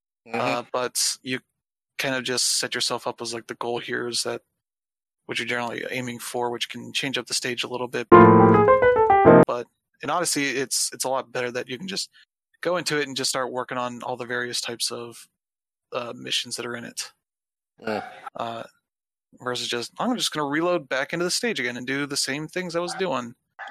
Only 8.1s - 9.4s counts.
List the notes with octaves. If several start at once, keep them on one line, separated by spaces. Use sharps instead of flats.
A2 F3 A#3 F4
G4
G#4
C5
B4
A4
G4
C3 F3 A#3 D#4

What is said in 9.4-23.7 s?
But in Odyssey, it's it's a lot better that you can just go into it and just start working on all the various types of uh, missions that are in it. Mm. Uh, versus just I'm just going to reload back into the stage again and do the same things I was doing,